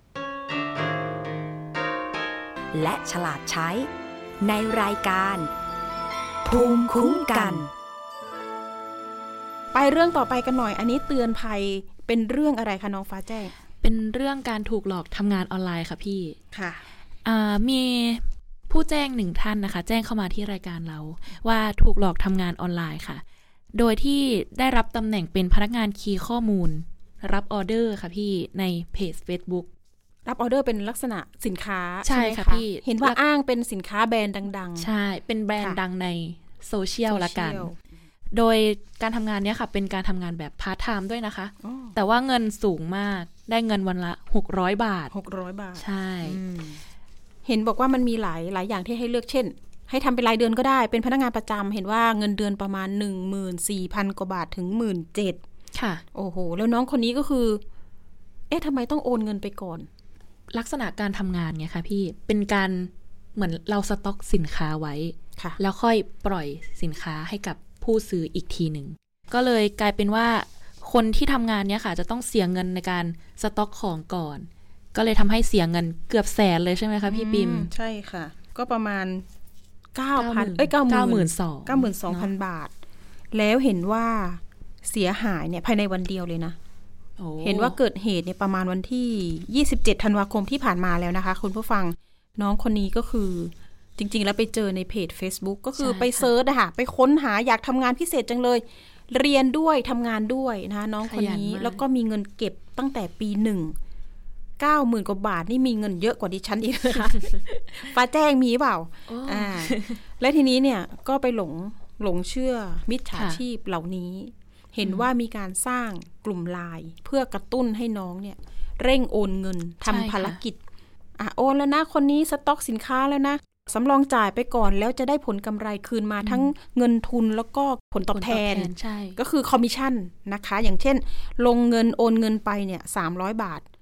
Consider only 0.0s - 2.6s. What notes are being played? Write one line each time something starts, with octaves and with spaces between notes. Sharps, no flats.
C#4
D3 D4 E5 A#5
A2 D#3 A#3 F#4 G#4 C5
D#3
D#4 F4 F#4 A#4 C5 C#5
A4 A#4 D#5 G#5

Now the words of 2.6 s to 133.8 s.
และฉลาดใช้ในรายการภูมิคุ้มกันไปเรื่องต่อไปกันหน่อย อันนี้เตือนภัยเป็นเรื่องอะไรคะน้องฟ้าแจ้งเป็นเรื่องการถูกหลอกทำงานออนไลน์ค่ะพี่ค่ะอ่ามีผู้แจ้งหนึ่งท่านนะคะ แจ้งเข้ามาที่รายการเราว่าถูกหลอกทำงานออนไลน์ค่ะโดยที่ได้รับตำแหน่งเป็นพนักงานคีย์ข้อมูลรับออเดอร์ค่ะพี่ใน เพจ Facebook รับออเดอร์เป็นลักษณะสินค้าใช่ไหมค่ะพี่ เห็นว่าอ้างเป็นสินค้าแบรนด์ดังใช่ เป็นแบรนด์ค่ะดังในโซเชียลละกันโซเชียลโดยการทำงานเนี้ยค่ะ เป็นการทำงานแบบพาร์ทไทม์ด้วยนะคะอ๋อแต่ว่าเงินสูงมาก ได้เงินวันละ 600 บาทหกร้อยบาท ใช่ อืมเห็นบอกว่ามันมีหลายหลายอย่างที่ให้เลือกเช่นให้ทำเป็นรายเดือนก็ได้ เป็นพนักงานประจำเห็นว่าเงินเดือนประมาณหนึ่งหมื่นสี่พันกว่าบาทถึงหมื่นเจ็ดค่ะ โอ้โห แล้วน้องคนนี้ก็คือเอ๊ะทำไมต้องโอนเงินไปก่อนลักษณะการทำงานไงคะพี่เป็นการเหมือนเราสต็อกสินค้าไว้ค่ะแล้วค่อยปล่อยสินค้าให้กับผู้ซื้ออีกทีหนึ่งก็เลยกลายเป็นว่าคนที่ทำงานเนี้ยค่ะ จะต้องเสียเงินในการสต็อกของก่อนก็เลยทำให้เสียเงินเกือบแสนเลยใช่ไหมคะพี่ปิมอืใช่ค่ะก็ประมาณ เก้าพัน90,000เอ้ยเก้าหมื่น92,000เก้าหมื่นสองพันบาท แล้วเห็นว่าเสียหายเนี่ยภายในวันเดียวเลยนะโอ้ เห็นว่าเกิดเหตุเนี่ยประมาณวันที่ 27 ธันวาคมที่ผ่านมาแล้วนะคะ คุณผู้ฟัง น้องคนนี้ก็คือ จริง ๆ แล้วไปเจอในเพจ Facebook ก็คือไปเซิร์ชอะค่ะ ไปค้นหาอยากทำงานพิเศษจังเลย เรียนด้วยทำงานด้วยนะคะน้องคนนี้ขยันมากแล้วก็มีเงินเก็บตั้งแต่ปีหนึ่งเก้าหมื่นกว่าบาทนี่มีเงินเยอะกว่าดิฉันอีกนะคะฟ้าแจ้งมีเปล่าโอ้อ่าและทีนี้เนี่ยก็ไปหลงหลงเชื่อมิจฉาค่ะชีพเหล่านี้เห็นว่ามีการสร้างกลุ่มไลน์เพื่อกระตุ้นให้น้องเนี่ยเร่งโอนเงินทำภารกิจอะโอนแล้วนะ คนนี้สต็อกสินค้าแล้วนะสำรองจ่ายไปก่อนแล้วจะได้ผลกำไรคืนมาทั้งเงินทุนแล้วก็ผลตอบแทนใช่ก็คือคอมมิชชั่นนะคะ อย่างเช่นลงเงินโอนเงินไปเนี่ยสามร้อยบาท